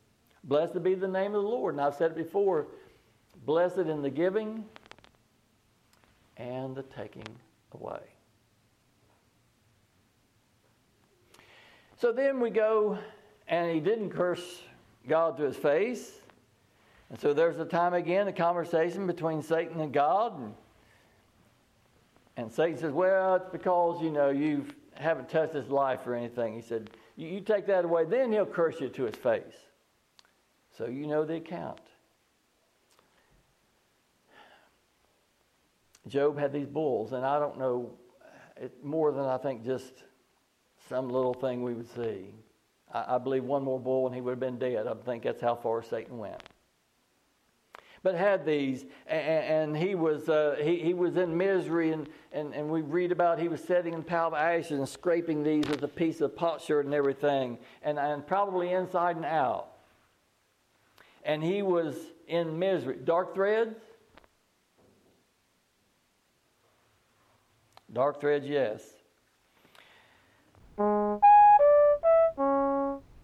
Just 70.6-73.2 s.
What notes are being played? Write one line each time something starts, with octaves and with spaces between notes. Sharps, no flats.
G#3
G#5
D5
E5
C#4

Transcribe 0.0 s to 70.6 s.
Blessed be the name of the Lord. And I've said it before blessed in the giving and the taking away. So then we go, and he didn't curse God to his face. And so there's a time again, a conversation between Satan and God. And, and Satan says, Well, it's because, you know, you haven't touched his life or anything. He said, you, you take that away, then he'll curse you to his face. So you know the account. Job had these bulls, and I don't know it, more than I think just some little thing we would see. I, I believe one more bull and he would have been dead. I think that's how far Satan went but had these, and, and he was uh, he, he was in misery, and, and, and we read about he was sitting in a pile of ashes and scraping these with a piece of potsherd and everything, and, and probably inside and out. And he was in misery. Dark threads? Dark threads, yes.